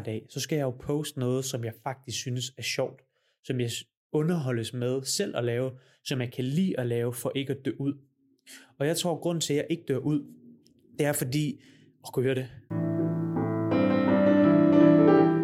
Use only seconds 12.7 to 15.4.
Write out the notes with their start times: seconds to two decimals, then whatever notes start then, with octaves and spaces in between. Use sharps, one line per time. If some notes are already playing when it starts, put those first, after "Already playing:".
Already playing: A2 E3 D4
12.99 E3
13.36 A2
13.71 G2 C4
13.90 C4
14.08 G2 D4
14.26 D4
14.44 E3 E4
14.72 D4
14.80 E3 E4
14.98 A4
15.07 G4
15.16 E3 E4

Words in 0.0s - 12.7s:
dag, så skal jeg jo poste noget, som jeg faktisk synes er sjovt, som jeg underholdes med selv at lave, som jeg kan lide at lave, for ikke at dø ud. Og jeg tror, grund til, at jeg ikke dør ud, det er fordi, og kunne høre det,